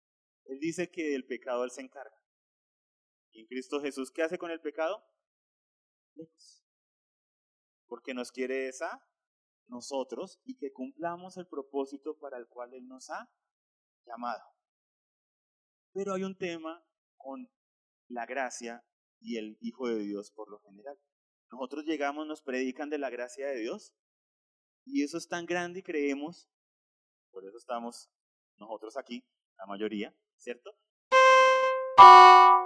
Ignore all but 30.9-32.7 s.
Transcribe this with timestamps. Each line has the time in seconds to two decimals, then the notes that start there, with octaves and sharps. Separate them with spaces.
31.12 C5
31.98 F#4 G5 B5 D6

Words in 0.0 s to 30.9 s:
Él dice que del pecado Él se encarga. Y en Cristo Jesús, ¿qué hace con el pecado? Lejos. Porque nos quiere esa nosotros y que cumplamos el propósito para el cual Él nos ha llamado. Pero hay un tema con la gracia y el Hijo de Dios por lo general. Nosotros llegamos, nos predican de la gracia de Dios y eso es tan grande y creemos, por eso estamos nosotros aquí, la mayoría, ¿cierto?